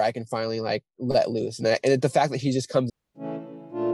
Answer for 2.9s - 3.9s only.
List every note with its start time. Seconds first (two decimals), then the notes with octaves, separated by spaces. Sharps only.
3.17 C#3 E3 A3 C#4
3.71 A#2 A3 D4 F4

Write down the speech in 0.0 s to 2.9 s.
I can finally like let loose, and I, and the fact that he just comes